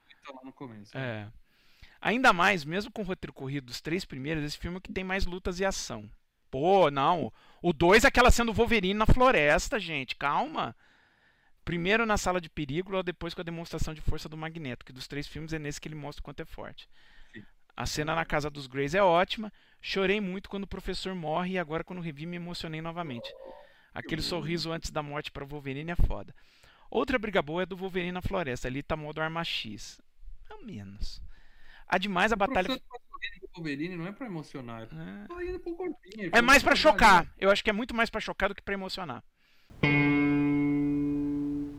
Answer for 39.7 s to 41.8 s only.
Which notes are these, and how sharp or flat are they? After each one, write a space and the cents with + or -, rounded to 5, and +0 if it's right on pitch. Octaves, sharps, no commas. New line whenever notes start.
D3 -30